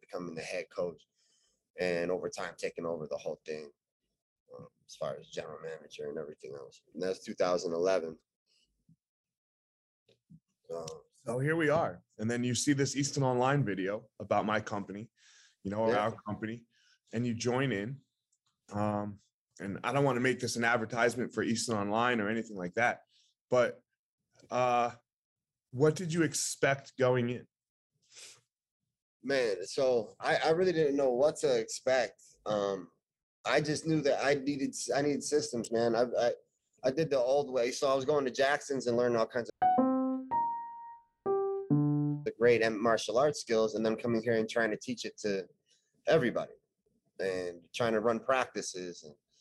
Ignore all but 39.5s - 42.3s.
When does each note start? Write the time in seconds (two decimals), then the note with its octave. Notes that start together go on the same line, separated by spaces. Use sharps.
39.62 F#5
39.78 C4
40.31 A#5
41.26 G4
41.70 D3